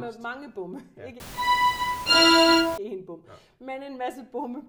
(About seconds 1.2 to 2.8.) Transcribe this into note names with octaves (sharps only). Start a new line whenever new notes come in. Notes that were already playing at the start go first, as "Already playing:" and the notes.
B5
E4 F6